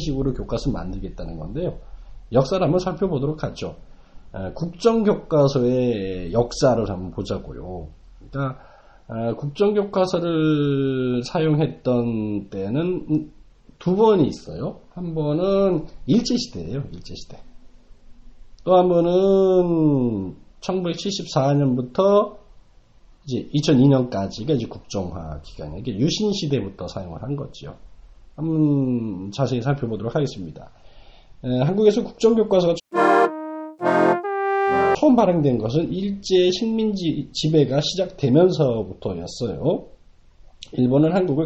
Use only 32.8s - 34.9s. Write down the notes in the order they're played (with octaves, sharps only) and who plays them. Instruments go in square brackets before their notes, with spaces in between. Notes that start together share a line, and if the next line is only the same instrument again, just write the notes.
[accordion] D#3 G3 A#3 F4 [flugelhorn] D#4
[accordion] C3 F3 A3 D#4 [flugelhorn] F4
[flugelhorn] G4
[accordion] F2 C3 G3 C4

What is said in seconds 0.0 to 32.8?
식으로 교과서 만들겠다는 건데요. 역사를 한번 살펴보도록 하죠. 어, 국정교과서의 역사를 한번 보자고요. 그러니까 아, 국정교과서를 사용했던 때는 두 번이 있어요. 한 번은 일제시대예요. 일제시대. 또한 번은 1974년부터 이제 2002년까지가 이제 국정화 기간에 이게 유신 시대부터 사용을 한 거죠. 한번 자세히 살펴보도록 하겠습니다. 한국에서 국정교과서가